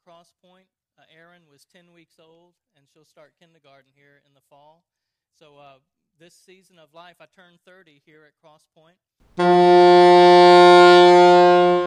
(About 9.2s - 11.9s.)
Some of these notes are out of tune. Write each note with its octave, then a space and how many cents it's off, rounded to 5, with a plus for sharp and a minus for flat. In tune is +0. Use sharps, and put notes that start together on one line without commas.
F3 +25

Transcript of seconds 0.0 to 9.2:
Crosspoint, uh, Aaron was 10 weeks old, and she'll start kindergarten here in the fall. So uh, this season of life, I turned 30 here at Crosspoint.